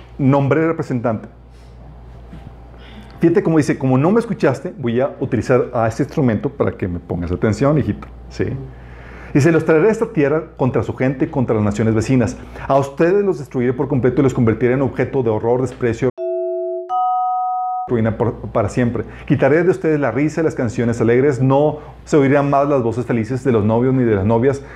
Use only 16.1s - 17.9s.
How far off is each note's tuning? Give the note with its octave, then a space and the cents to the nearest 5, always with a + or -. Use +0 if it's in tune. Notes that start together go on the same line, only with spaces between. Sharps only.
F#4 -40 E5 +0
F#5 +0 A#5 +45 D#6 +20